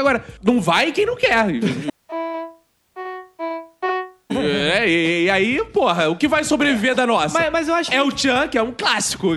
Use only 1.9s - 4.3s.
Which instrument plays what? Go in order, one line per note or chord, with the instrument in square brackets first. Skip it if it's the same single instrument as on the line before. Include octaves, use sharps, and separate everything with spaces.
[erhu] E4
F#4
E4
F#4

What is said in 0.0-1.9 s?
Agora, não vai quem não quer.